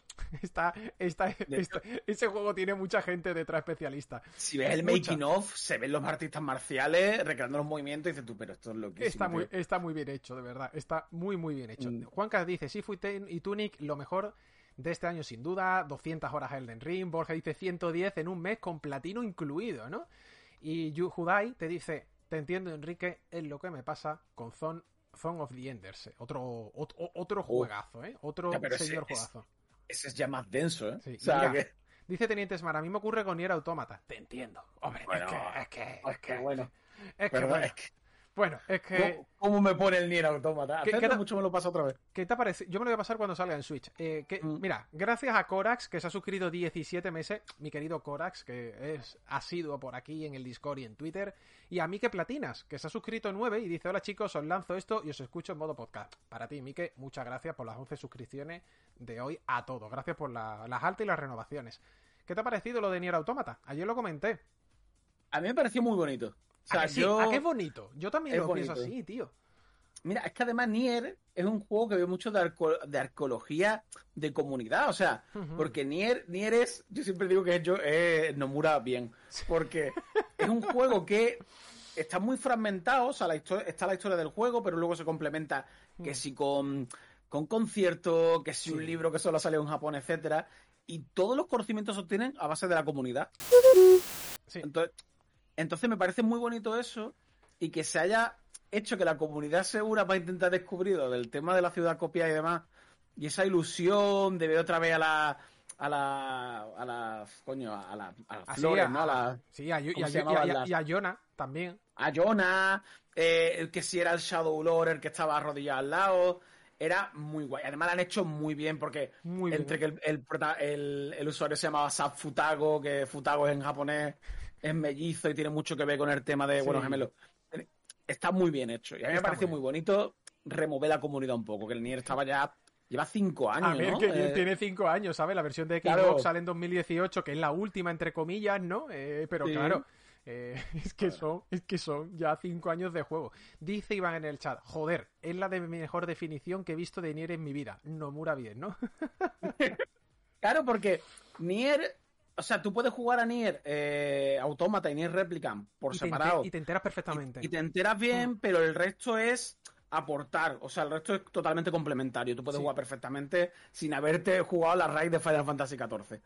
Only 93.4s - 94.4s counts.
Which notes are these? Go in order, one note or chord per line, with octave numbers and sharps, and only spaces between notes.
B4
C5
F#4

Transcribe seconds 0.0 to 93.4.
Está, está, está- ese juego tiene mucha gente detrás especialista. Si ves el Mucha. making of, se ven los artistas marciales recreando los movimientos y dices tú, pero esto es lo que Está muy, está muy bien hecho, de verdad. Está muy, muy bien hecho. Mm. Juanca dice, Sifu y Tunic, lo mejor de este año sin duda. 200 horas Elden Ring. Borja dice 110 en un mes con platino incluido, ¿no? Y Judai te dice, te entiendo, Enrique, es lo que me pasa con Zone, Zone of the Enders. Otro, otro, otro juegazo, ¿eh? Otro Ya, pero ese señor juegazo. Ese es ya más denso, ¿eh? Sí, O sea, mira, que... Dice Teniente Smart, a mí me ocurre con Nier Automata. Te entiendo. Hombre, Bueno, es que, es que, es que, bueno. es que, bueno, es que- bueno, es que... ¿Cómo, cómo me pone el Nier Automata? ¿Qué- qué mucho me lo pasa otra vez. ¿Qué te parece? Yo me lo voy a pasar cuando salga en Switch. Eh, que, Mm. Mira, gracias a Corax, que se ha suscrito 17 meses, mi querido Corax, que es asiduo por aquí en el Discord y en Twitter, y a Mike Platinas, que se ha suscrito 9 y dice, hola chicos, os lanzo esto y os escucho en modo podcast. Para ti, Mike, muchas gracias por las 11 suscripciones de hoy a todos. Gracias por la- las altas y las renovaciones. ¿Qué te ha parecido lo de Nier Automata? Ayer lo comenté. A mí me pareció muy bonito. O sea, ¿A que sí? yo... ¿A qué es bonito? Yo también Es lo pienso bonito. así, tío. Mira, es que además Nier es un juego que ve mucho de, arco- de arqueología de comunidad, o sea, porque Nier, Nier es, yo siempre digo que yo es Nomura bien, porque es un juego que está muy fragmentado, o sea, la está la historia del juego, pero luego se complementa que si con, con conciertos, que si un libro que solo sale en Japón, etcétera, y todos los conocimientos se obtienen a base de la comunidad.